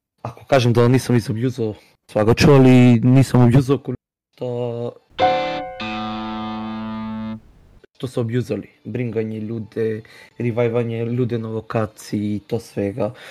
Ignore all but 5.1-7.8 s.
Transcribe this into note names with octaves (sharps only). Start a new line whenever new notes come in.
E3 D4 C5 F#5
A2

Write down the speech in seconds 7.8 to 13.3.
što su abjuzali. Bringanje ljude, revajvanje ljude na lokaciji i to svega,